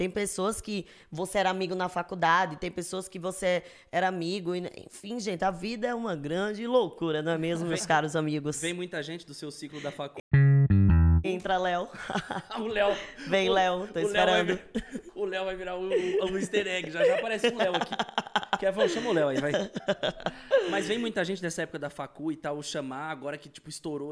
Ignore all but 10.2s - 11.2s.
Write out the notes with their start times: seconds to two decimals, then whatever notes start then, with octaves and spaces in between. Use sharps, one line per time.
10.33 C#3
10.70 G2
10.89 E2